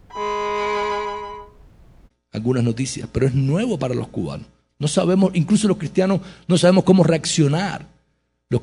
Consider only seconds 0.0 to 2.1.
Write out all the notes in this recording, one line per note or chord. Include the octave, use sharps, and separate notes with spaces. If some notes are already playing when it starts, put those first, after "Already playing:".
G#3 B5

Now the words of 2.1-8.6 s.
algunas noticias, pero es nuevo para los cubanos. No sabemos, incluso los cristianos, no sabemos cómo reaccionar, los